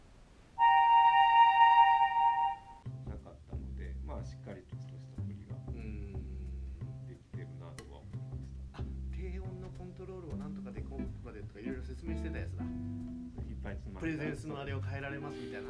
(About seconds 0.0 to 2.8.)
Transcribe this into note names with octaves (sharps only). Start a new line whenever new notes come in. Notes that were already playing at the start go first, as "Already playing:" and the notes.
G5 A#5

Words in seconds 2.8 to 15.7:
そうなかったのでまあしっかりとし低音のコントロールをなんとかでこうとかでとかいろいろ説明してたやつだ。いっぱいつまプレゼンスのあれを変えられますみたいな。